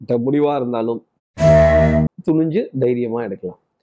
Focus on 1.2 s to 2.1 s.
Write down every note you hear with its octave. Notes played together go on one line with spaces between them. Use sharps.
D#2 E5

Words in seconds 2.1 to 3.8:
துணிஞ்சு தைரியமா எடுக்கலாம்.